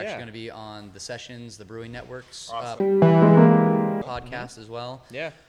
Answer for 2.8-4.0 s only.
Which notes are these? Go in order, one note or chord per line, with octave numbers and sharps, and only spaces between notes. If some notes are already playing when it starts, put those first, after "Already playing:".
Already playing: G3
E3
G#3
A#3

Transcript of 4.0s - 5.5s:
uh, podcast as well. yeah.